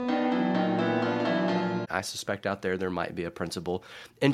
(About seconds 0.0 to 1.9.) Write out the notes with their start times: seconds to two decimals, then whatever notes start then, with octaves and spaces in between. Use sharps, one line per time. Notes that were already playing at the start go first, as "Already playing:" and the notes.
Already playing: B3
0.08 D#3 D4 D#4
0.32 E3 F#3 E4
0.54 A#2 D#3 D#4
0.79 E3 B3 E4
1.02 F3 D4 F4
1.20 F4
1.25 E3 F#3 E4
1.48 A#2 F3 F4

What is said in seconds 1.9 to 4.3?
I suspect out there there might be a principal. And